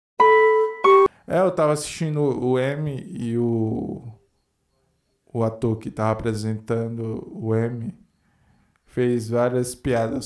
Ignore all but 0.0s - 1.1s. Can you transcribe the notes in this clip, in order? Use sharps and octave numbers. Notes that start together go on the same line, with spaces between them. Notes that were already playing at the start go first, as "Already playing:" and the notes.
A4 B5
G4 C#6